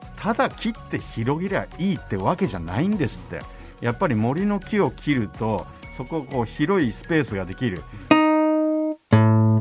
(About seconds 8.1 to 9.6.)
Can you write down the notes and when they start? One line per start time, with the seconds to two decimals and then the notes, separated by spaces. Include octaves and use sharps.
8.11 D#4
9.13 A2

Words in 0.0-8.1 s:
ただ切って広げりゃいいってわけじゃないんですって。やっぱり森の木を切るとそここう広いスペースができる。